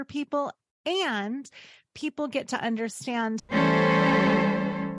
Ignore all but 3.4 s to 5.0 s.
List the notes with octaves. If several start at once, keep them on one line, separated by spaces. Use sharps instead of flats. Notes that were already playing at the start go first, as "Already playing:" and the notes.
E3 G3 A3 C#4 A4 C5